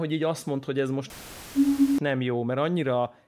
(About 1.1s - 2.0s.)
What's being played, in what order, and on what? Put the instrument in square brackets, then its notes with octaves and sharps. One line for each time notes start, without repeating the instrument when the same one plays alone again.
[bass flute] C#4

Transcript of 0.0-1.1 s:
hogy így azt mond, hogy ez most